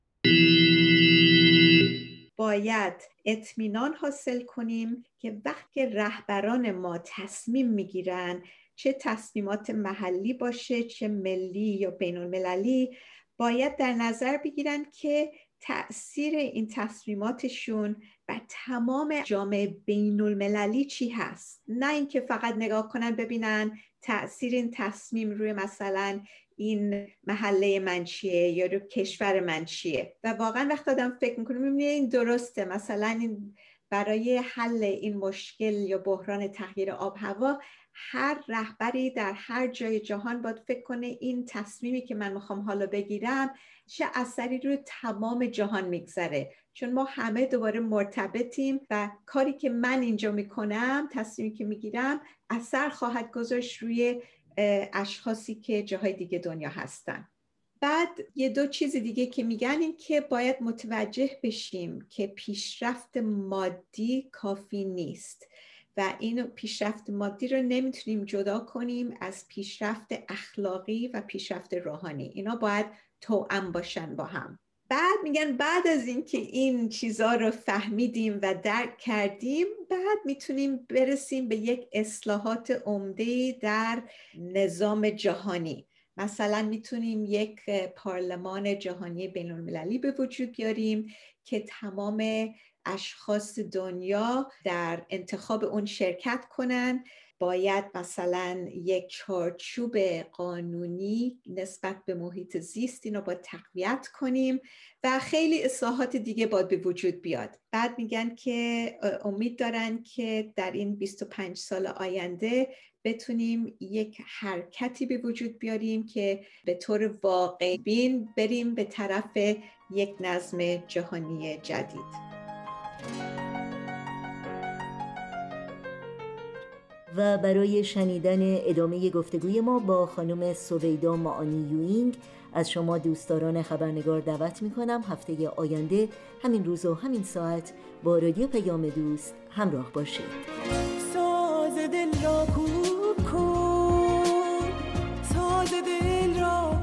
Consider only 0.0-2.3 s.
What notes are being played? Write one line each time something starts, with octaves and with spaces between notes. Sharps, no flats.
B2 E3 F3 B3 E4 G4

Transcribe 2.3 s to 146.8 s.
باید اطمینان حاصل کنیم که وقتی رهبران ما تصمیم می‌گیرن چه تصمیمات محلی باشه چه ملی یا بین المللی باید در نظر بگیرن که تاثیر این تصمیماتشون و تمام جامعه بین المللی چی هست؟ نه اینکه فقط نگاه کنن ببینن تاثیر این تصمیم روی مثلا این محله من چیه یا رو کشور من چیه. و واقعا وقت آدم فکر می‌کنه می‌بینه این درسته. مثلا این برای حل این مشکل یا بحران تغییر آب هوا هر رهبری در هر جای جهان باید فکر کنه این تصمیمی که من می‌خوام حالا بگیرم چه اثری رو تمام جهان میگذره. چون ما همه دوباره مرتبطیم و کاری که من اینجا می‌کنم تصمیمی که می‌گیرم اثر خواهد گذاشت روی اشخاصی که جاهای دیگه دنیا هستن. بعد یه دو چیز دیگه که میگن این که باید متوجه بشیم که پیشرفت مادی کافی نیست. و این پیشرفت مادی رو نمی‌تونیم جدا کنیم از پیشرفت اخلاقی و پیشرفت روحانی. اینا باید توأم باشن با هم. بعد میگن بعد از اینکه این چیزها رو فهمیدیم و درک کردیم بعد می‌تونیم برسیم به یک اصلاحات عمده در نظام جهانی. مثلا می‌تونیم یک پارلمان جهانی بین المللی به وجود بیاریم که تمام اشخاص دنیا در انتخاب اون شرکت کنن باید مثلا یک چارچوب قانونی نسبت به محیط زیست اینو با تقویت کنیم و خیلی اصلاحات دیگه باید به وجود بیاد. بعد میگن که امید دارن که در این 25 سال آینده بتونیم یک حرکتی به وجود بیاریم که به طور واقعی بین بریم به طرف یک نظم جهانی جدید. و برای شنیدن ادامه گفتگوی ما با خانم سویدا معانی یوینگ از شما دوستداران خبرنگار دعوت می کنم هفته آینده همین روز و همین ساعت با رادیو پیام دوست همراه باشید. ساز دل را کوک کن ساز دل را